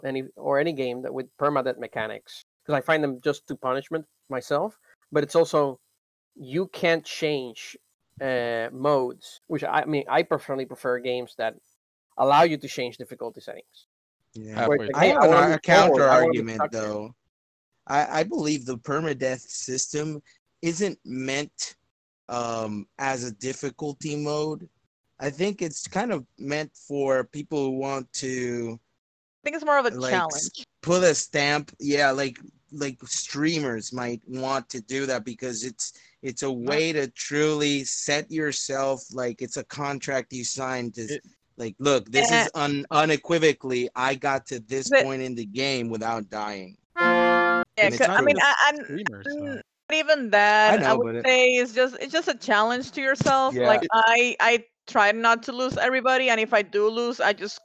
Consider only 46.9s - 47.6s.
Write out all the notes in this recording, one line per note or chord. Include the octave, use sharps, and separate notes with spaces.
F3 A#3 F4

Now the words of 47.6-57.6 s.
Yeah, and it's 'cause- I mean, true. I, I'm Streamers, though. Mm, not even that. I I, would but it- say it's just it's just a challenge to yourself. Yeah. Like I I try not to lose everybody, and if I do lose, I just